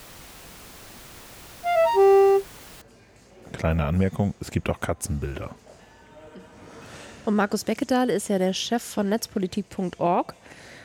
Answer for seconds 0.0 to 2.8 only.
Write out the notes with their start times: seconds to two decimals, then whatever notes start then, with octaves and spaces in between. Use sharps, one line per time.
1.65 F5
1.75 E5
1.86 A#5
1.96 G4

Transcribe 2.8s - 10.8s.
Kleine Anmerkung, es gibt auch Katzenbilder. Und Markus Beckedahl ist ja der Chef von netzpolitik.org.